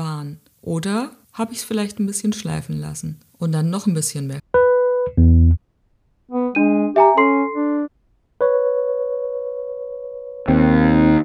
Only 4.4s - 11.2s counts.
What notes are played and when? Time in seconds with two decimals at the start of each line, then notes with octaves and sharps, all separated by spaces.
4.54 B4
5.18 E2
6.31 B3
6.55 G#3 D4 D#7
6.96 G4 E5 G#5 A#5
7.17 C#4 A4 C6 C7
7.55 D4
8.41 B4 C#5
10.48 D#2 C4